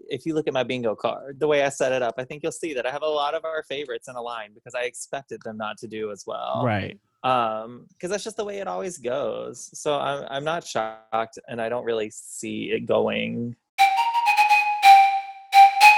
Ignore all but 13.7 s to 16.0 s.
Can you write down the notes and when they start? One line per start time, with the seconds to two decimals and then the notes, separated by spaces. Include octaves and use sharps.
13.79 G5
13.97 A#5
14.14 A#5
14.26 G#5
14.37 G#5
14.49 G#5
14.83 G5
15.53 G5
15.81 G#5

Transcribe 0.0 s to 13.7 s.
if you look at my bingo card the way i set it up i think you'll see that i have a lot of our favorites in a line because i expected them not to do as well Right. um because that's just the way it always goes so i'm i'm not shocked and i don't really see it going